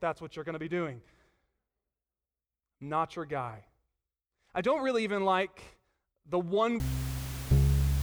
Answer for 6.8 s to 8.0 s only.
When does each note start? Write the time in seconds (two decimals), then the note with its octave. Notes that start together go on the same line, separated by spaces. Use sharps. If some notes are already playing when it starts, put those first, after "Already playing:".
Already playing: C2 C3
7.51 C#2 C#3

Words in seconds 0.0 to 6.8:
that's what you're going to be doing. Not your guy. I don't really even like the one